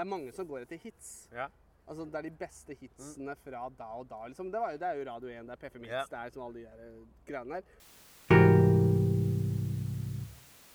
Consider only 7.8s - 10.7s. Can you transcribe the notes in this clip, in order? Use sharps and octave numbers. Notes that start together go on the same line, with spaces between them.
C2 G#2 E3 F#4 G4 A#4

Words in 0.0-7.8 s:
Det er mange som går etter hits. ja. Altså, Det er de beste hitsene fra da og da. liksom. Det, var jo, det er jo Radio 1, det er P5 Hits, Ja. det er liksom alle de der eh, greiene der.